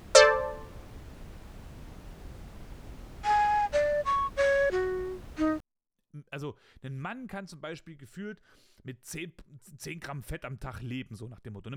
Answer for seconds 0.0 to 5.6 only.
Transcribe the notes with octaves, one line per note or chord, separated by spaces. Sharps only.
A4 C5 D5 A5
G#5
D5
C#6
C#5
F#4
D#4